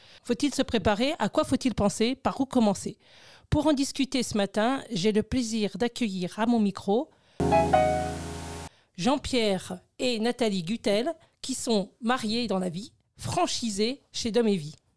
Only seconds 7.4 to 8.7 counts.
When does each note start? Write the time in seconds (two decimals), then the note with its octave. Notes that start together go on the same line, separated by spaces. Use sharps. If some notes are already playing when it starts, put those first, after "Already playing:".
Already playing: E2 C#3 F#3
7.52 E5 G#5
7.73 D#5 F#5